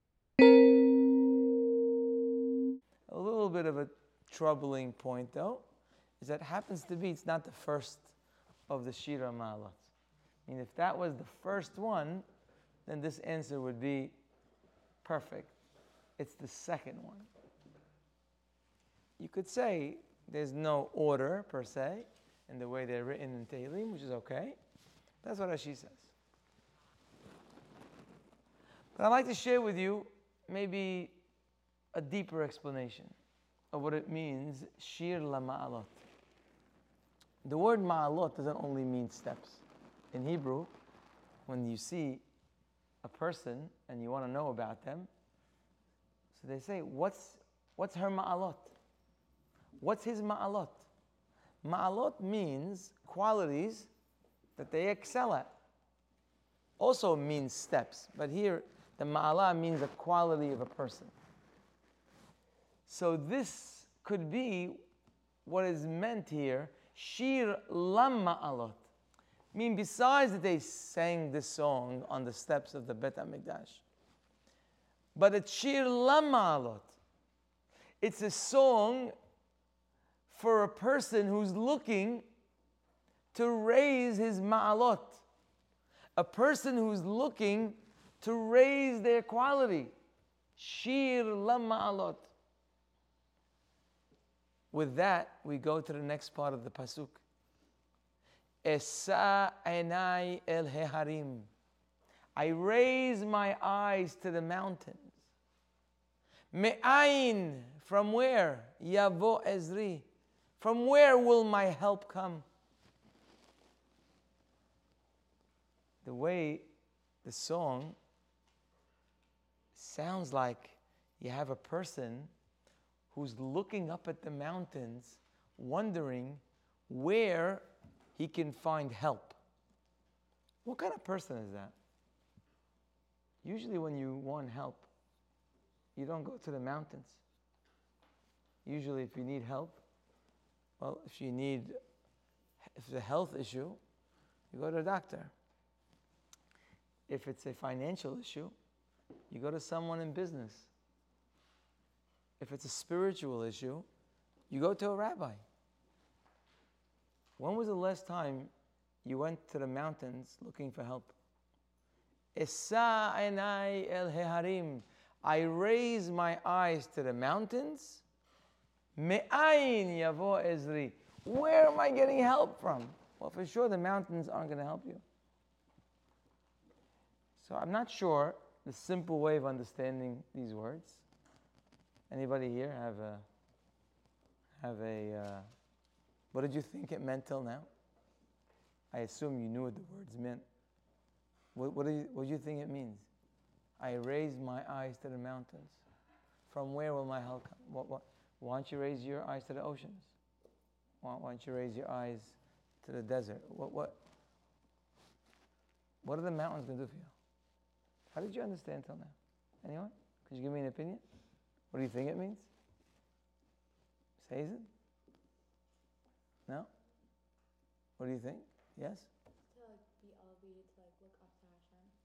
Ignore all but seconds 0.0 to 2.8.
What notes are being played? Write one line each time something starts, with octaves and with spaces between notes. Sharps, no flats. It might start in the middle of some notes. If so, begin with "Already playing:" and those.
C4 A#4